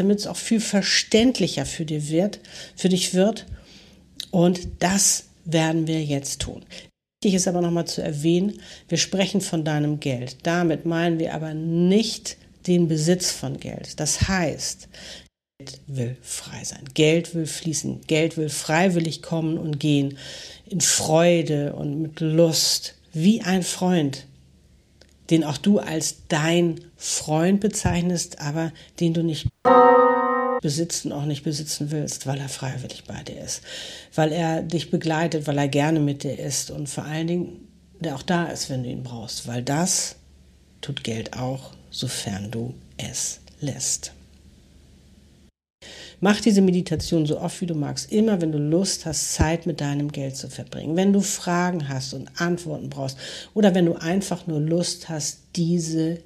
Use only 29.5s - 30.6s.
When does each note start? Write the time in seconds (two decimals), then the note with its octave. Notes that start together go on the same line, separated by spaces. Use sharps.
29.65 B3 C4 A#5